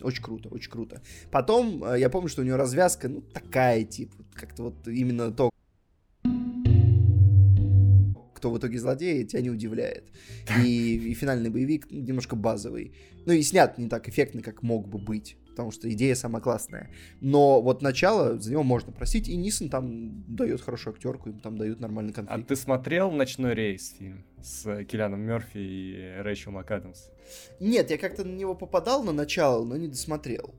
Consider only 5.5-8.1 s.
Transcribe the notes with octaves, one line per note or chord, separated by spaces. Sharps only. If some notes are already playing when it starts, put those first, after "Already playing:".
B3
F#2 A#2
G2
F#1 G2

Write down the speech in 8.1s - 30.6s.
кто в итоге злодей, тебя не удивляет. И, и финальный боевик ну, немножко базовый. Ну, и снят не так эффектно, как мог бы быть. Потому что идея самая классная. Но вот начало, за него можно простить, и Нисон там дает хорошую актерку, им там дают нормальный А конфликт. ты смотрел «Ночной рейс» фильм с Киллианом Мерфи и Рэйчел МакАдамс? Нет, я как-то на него попадал на начало, но не досмотрел.